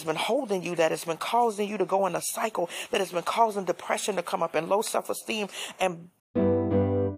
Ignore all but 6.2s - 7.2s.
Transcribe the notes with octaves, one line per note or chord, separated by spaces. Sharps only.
G2 G3 B3 E4
G2 G3 B3 D4